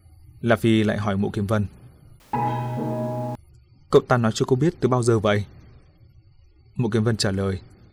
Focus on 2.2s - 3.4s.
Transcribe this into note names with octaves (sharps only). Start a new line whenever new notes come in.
B2 A#3 D#4 G#5 B5
B2 A#3 D#4